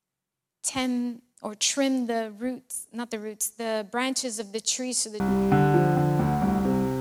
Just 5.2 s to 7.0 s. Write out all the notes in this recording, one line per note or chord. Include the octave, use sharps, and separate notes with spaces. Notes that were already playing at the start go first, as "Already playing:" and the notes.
Already playing: C2
G3
D3
F3
D3
D2
C2
C3